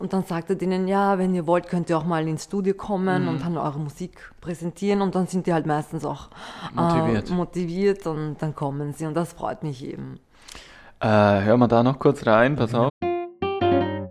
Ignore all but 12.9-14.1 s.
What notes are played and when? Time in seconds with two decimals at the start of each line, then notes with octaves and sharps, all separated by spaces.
13.02 F4
13.42 G4
13.61 G2 G3 F4
13.71 C#4
13.81 D#4